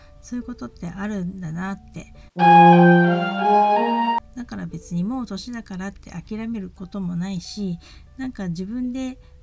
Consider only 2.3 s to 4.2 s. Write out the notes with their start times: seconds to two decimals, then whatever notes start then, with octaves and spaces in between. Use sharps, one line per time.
2.38 F3 G#5
2.73 G5
3.07 G3 F5
3.42 G#3 G#5
3.76 A#3 A#5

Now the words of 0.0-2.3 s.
そういうことってあるんだなって